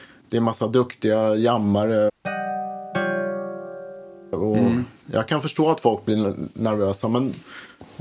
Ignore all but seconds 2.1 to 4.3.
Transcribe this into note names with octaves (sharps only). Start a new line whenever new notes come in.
G3 D#5 F#5
G3 F4 C#5